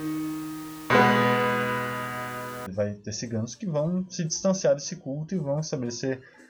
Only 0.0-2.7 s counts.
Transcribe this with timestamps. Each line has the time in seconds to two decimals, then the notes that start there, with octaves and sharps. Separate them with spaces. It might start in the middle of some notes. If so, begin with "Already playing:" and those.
Already playing: D#3
0.90 B2 G#3 B3